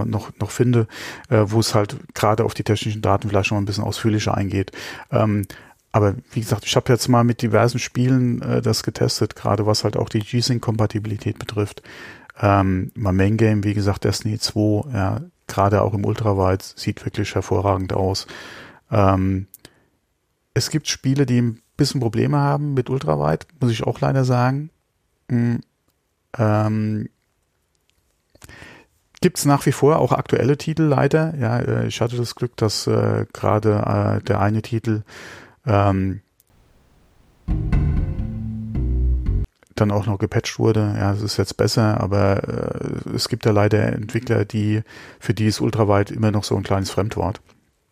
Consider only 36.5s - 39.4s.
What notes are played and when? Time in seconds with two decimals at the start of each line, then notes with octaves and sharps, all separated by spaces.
37.48 A1 D#3
37.72 D#1 D3
37.97 F2
38.19 A2
38.75 B1
39.26 F#1